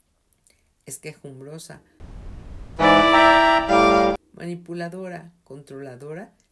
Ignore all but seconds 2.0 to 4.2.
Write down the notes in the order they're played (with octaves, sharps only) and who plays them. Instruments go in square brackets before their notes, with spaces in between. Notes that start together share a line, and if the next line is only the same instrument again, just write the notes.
[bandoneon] G#2 E3 [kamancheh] E4 D5
[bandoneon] E5 G5 A#5
[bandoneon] A2 G3 [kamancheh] F5 D6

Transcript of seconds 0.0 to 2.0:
Es quejumbrosa,